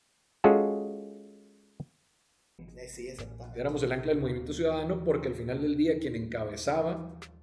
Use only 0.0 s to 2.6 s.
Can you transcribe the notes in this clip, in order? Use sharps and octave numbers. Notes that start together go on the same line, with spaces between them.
G#3 C#4 F4 F#4 G#4 A4